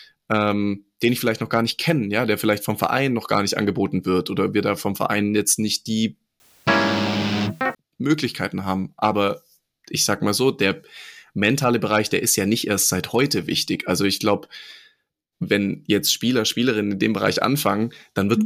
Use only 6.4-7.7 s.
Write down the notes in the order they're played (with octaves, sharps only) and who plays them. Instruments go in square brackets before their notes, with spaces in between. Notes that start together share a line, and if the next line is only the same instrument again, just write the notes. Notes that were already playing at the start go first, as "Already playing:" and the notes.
[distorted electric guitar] G#2 G3 [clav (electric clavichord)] A#3 C#4 E4
[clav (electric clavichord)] C4 F#4